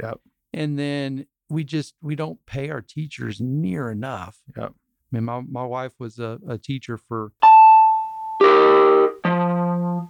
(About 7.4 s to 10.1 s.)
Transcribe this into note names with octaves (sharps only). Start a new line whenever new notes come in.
A5
G4 A#4
F3